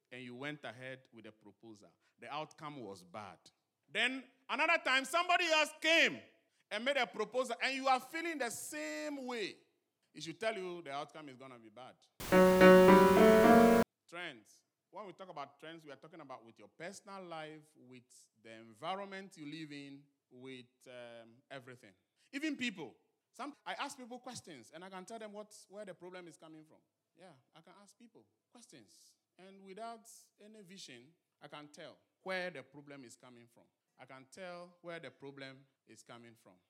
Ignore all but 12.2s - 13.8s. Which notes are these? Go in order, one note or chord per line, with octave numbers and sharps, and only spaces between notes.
F#3
F#3
G3
A3
A#3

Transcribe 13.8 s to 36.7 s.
Trends. When we talk about trends, we are talking about with your personal life, with the environment you live in, with um, everything. Even people. Some, I ask people questions, and I can tell them what, where the problem is coming from. Yeah, I can ask people questions. And without any vision, I can tell where the problem is coming from. I can tell where the problem is coming from.